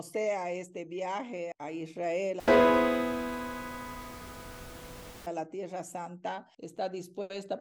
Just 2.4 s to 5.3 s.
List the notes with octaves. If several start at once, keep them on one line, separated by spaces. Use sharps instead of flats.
B3 E4 G#4 B4 C5